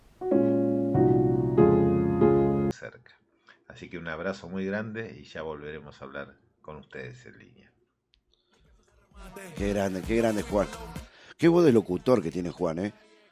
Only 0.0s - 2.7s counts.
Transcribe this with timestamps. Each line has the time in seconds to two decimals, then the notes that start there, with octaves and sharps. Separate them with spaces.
0.21 F#4
0.31 A#2 G#3 C#4 F4
0.94 C2 A#2 F3 D#4 F#4
1.58 F2 C#3 G#3 F4 G#4
2.21 C#2 C#3 G#3 F4 G#4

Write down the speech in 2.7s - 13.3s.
cerca. Así que un abrazo muy grande y ya volveremos a hablar con ustedes en línea. Qué grande, qué grande Juan. Qué voz de locutor que tiene Juan, ¿eh?